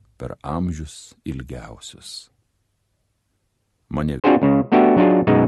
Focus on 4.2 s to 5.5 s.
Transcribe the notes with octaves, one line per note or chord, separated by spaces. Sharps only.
C4 D4 F4 F#4 G#4 C5
C#2 C#3
A3 B3 D4 F#4 G4 E5
F#3 D4 D#4 F4 G#4
F#2 B2 G#3 D#4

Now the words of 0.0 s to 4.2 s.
per amžius ilgiausius. Mane